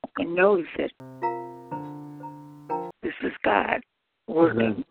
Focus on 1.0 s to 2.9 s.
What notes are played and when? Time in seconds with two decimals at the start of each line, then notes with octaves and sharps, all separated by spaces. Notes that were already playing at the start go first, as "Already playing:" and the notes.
Already playing: C3
1.22 F4 A#4 F5 A#5
1.71 D3 C5 A#5
2.20 C5 A#5
2.69 F3 D4 A#4 G5 A#5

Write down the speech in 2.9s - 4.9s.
this is God working